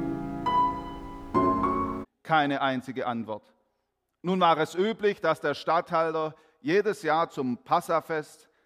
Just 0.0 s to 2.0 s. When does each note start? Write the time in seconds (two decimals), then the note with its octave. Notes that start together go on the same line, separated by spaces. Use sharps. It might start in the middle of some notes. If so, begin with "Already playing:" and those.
Already playing: C#3 E3 G3
0.46 B5
1.34 F#2 D3 F#3 A3 C#4 C6
1.63 C#6